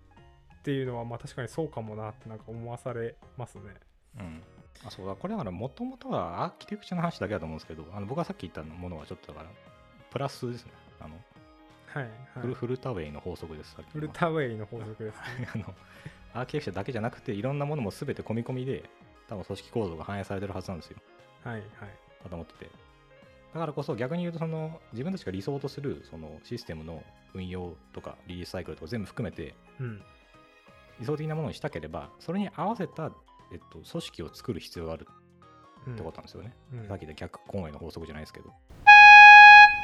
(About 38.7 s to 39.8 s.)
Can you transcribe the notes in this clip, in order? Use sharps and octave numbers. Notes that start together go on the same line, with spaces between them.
G#5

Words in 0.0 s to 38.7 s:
っていうのはまあ確かにそうかもなってなんか思わされますね。うん。あ、そうだ。これだから、もともとはアーキテクチャの話だけだと思うんですけど、あの僕がさっき言ったものはちょっとだから、プラスですね。あの、はい、フルはい。フルタウェイの法則です。さっきのフルタウェイの法則ですね。あのアーキテクチャだけじゃなくていろんなものも全て込み込みで多分組織構造が反映されてるはずなんですよはいはい。だと思っててだからこそ逆に言うとその自分たちが理想とするそのシステムの運用とかリリースサイクルとか全部含めてうん。理想的なものにしたければそれに合わせた、えっと、組織を作る必要があるうん。ってことなんですよね、うん。さっき言った逆公演の法則じゃないですけど。